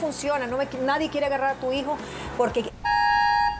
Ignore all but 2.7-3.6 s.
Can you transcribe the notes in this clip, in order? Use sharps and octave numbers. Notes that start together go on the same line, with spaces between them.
G#5 A#5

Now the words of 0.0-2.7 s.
funciona. No nadie quiere agarrar a tu hijo porque